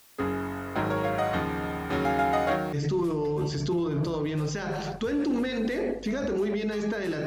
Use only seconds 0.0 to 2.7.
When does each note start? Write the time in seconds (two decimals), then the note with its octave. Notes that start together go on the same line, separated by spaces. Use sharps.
0.18 F#1 F#2 C#3 G#4
0.75 G#1 G#2 D#3 F#3 A#4
0.90 A#4 C#5
1.04 C#5 F5
1.18 D#5 F#5
1.33 D#2 C#3 F3
1.90 D#2 C#3 F#3
2.05 F5 G#5
2.19 F5 G#5
2.33 D#5 F#5
2.47 D#3 F#3 C#5 F5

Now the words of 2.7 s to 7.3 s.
estuvo, si estuvo del todo bien. O sea, tú en tu mente, fíjate muy bien a esta de la